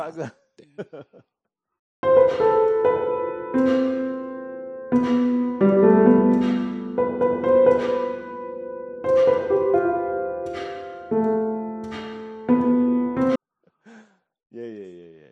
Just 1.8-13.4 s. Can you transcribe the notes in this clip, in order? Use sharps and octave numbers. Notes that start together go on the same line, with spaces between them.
C5
B4
A4
B4
C4
B3
G3
A3
B3
B4
B4
C5
B4
C5
B4
G4
F4
A3
B3
C4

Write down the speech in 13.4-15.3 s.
いやいやいやいや。